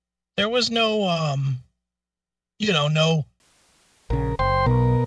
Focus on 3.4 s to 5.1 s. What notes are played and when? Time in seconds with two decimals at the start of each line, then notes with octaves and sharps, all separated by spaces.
4.10 A#1 C#3 A#4
4.39 F#1 C5 G5 C6
4.66 B1 B2 A#4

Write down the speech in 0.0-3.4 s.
There was no, um, you know, no,